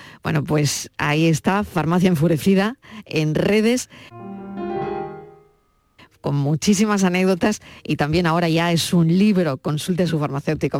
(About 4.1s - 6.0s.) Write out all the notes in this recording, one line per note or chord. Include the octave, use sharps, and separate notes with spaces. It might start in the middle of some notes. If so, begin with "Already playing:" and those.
Already playing: A#2 F4
G3
G3
G#3 F4
G4
D#3
G#4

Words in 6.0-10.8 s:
con muchísimas anécdotas y también ahora ya es un libro. Consulte a su farmacéutico.